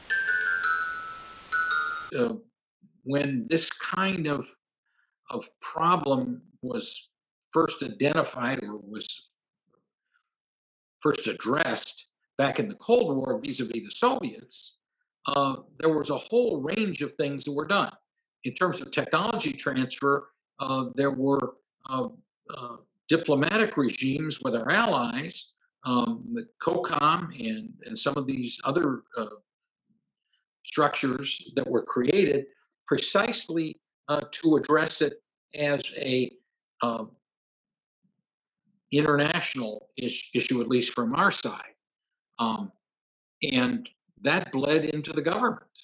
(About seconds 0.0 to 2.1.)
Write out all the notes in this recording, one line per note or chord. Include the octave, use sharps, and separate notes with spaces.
G6 A6
F#6 G#6
G#6
F6 G6
E6 F#6
E6 F#6
D#6 F6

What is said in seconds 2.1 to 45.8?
Uh, when this kind of of problem was first identified or was first addressed back in the Cold War vis-a-vis the Soviets, uh, there was a whole range of things that were done. In terms of technology transfer, uh, there were uh, uh diplomatic regimes with our allies, um, the COCOM and, and some of these other uh, structures that were created precisely to address it as a um, international is- issue, at least from our side. Um, and that bled into the government